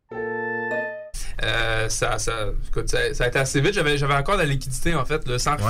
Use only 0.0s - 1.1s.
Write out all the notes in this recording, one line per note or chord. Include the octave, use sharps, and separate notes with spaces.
A#2 A4 G5 A5
D#5